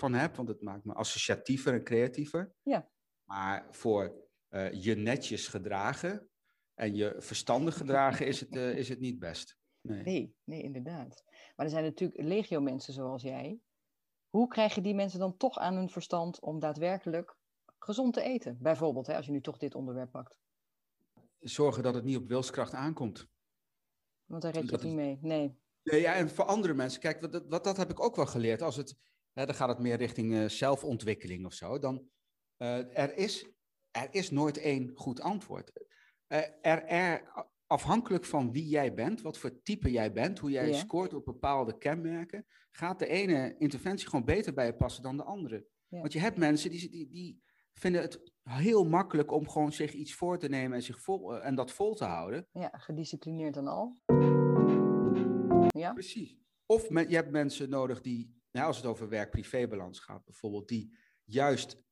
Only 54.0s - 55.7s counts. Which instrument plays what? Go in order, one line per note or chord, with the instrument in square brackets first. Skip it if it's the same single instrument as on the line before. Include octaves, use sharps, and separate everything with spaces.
[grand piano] D3 F#3 B3 A#4
E3 G#3 B3 D4 F#4
A#2 G3 C4
A2 F3 A3 C4 F4